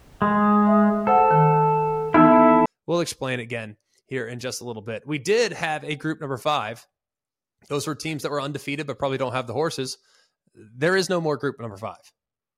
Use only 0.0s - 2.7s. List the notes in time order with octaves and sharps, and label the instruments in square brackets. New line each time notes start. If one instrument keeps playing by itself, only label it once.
[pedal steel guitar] G#3
[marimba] E5
[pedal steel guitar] A4 [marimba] C5 F#5
[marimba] D#3
[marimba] E3 B3 D#4 [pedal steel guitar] E4 A4 E5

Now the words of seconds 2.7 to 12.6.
We'll explain again here in just a little bit. We did have a group number five. Those were teams that were undefeated, but probably don't have the horses there is no more group number five.